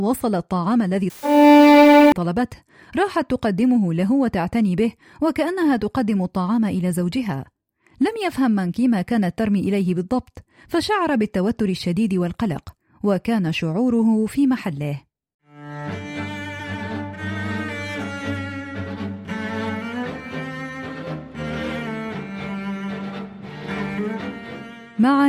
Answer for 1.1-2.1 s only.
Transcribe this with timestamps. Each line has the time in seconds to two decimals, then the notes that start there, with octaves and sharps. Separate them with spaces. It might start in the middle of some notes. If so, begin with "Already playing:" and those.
1.27 D4